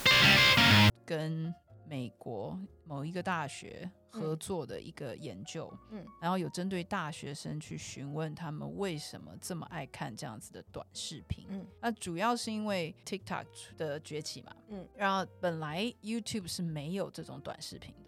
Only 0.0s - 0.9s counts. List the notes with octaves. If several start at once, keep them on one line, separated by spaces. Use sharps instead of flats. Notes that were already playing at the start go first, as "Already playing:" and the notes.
C5 D5
C#2 G3
C5 D5
A#3 C#4
G#2